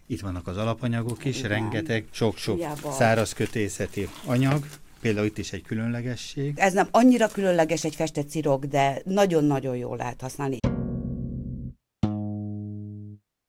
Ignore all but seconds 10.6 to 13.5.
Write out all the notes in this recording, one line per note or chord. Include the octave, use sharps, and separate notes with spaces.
E1 C2 F#3 A#3
G#2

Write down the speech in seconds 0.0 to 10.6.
Itt vannak az alapanyagok is, Igen. rengeteg, sok-sok száraz kötészeti anyag. Például itt is egy különlegesség. Ez nem annyira különleges egy festett cirok, de nagyon-nagyon jól lehet használni.